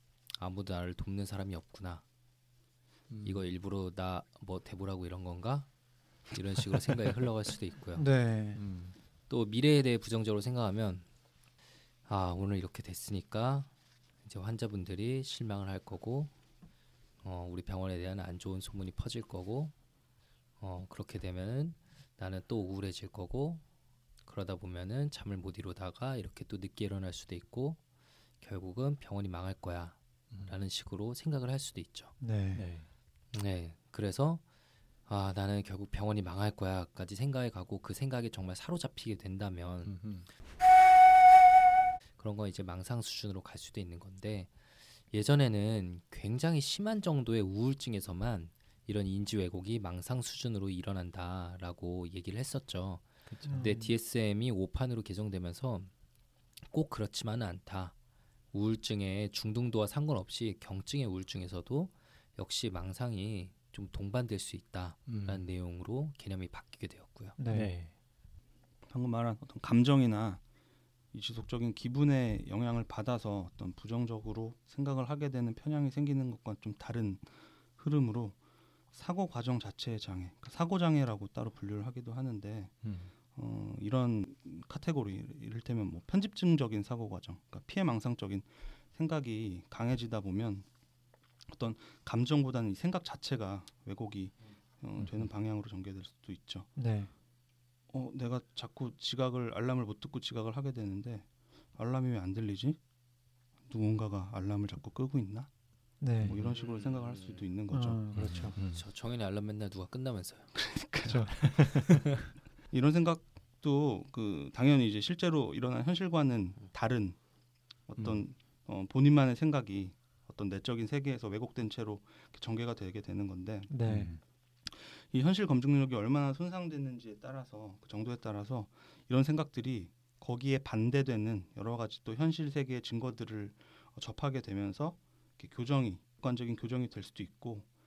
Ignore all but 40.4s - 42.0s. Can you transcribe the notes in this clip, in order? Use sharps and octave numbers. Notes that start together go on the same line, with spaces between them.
F#5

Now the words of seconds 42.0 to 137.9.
그런 건 이제 망상 수준으로 갈 수도 있는 건데 예전에는 굉장히 심한 정도의 우울증에서만 이런 인지 왜곡이 망상 수준으로 일어난다라고 얘기를 했었죠. 그쵸. 근데 음. DSM이 5판으로 개정되면서 꼭 그렇지만은 않다. 우울증의 중등도와 상관없이 경증의 우울증에서도 역시 망상이 좀 동반될 수 있다라는 음. 내용으로 개념이 바뀌게 되었고요. 네. 네. 방금 말한 어떤 감정이나 이 지속적인 기분에 영향을 받아서 어떤 부정적으로 생각을 하게 되는 편향이 생기는 것과 좀 다른 흐름으로 사고 과정 자체의 장애, 그러니까 사고 장애라고 따로 분류를 하기도 하는데 음. 어, 이런 카테고리 이를테면 뭐 편집증적인 사고 과정, 그러니까 피해 망상적인 생각이 강해지다 보면 어떤 감정보다는 이 생각 자체가 왜곡이 어, 되는 방향으로 전개될 수도 있죠. 네. 어, 내가 자꾸 지각을 알람을 못 듣고 지각을 하게 되는데 알람이 왜 안 들리지? 누군가가 알람을 자꾸 끄고 있나? 네. 뭐 이런 식으로 생각을 할 수도 있는 거죠. 어, 그렇죠. 음. 저 정현이 알람 맨날 누가 끝나면서요. 그렇죠. 이런 생각도 그 당연히 이제 실제로 일어난 현실과는 다른 어떤 어, 본인만의 생각이 어떤 내적인 세계에서 왜곡된 채로 전개가 되게 되는 건데 네. 음. 이 현실 검증 능력이 얼마나 손상됐는지에 따라서 그 정도에 따라서 이런 생각들이 거기에 반대되는 여러 가지 또 현실 세계의 증거들을 어, 접하게 되면서 이렇게 교정이 객관적인 교정이 될 수도 있고